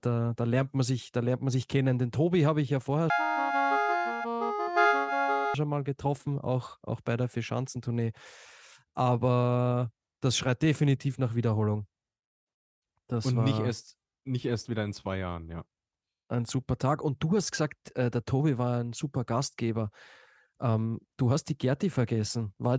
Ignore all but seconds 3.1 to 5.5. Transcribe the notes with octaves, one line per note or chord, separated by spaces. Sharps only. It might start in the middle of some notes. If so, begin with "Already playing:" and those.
Already playing: F5 G#5
D#4
C#4
C#4
G#4
F4
A#3
A#3
G#4
F4
G#4 F5 G#5
C#4
C#4
G#4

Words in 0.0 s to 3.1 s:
da, da, lernt man sich, da lernt man sich kennen. Den Tobi habe ich ja vorher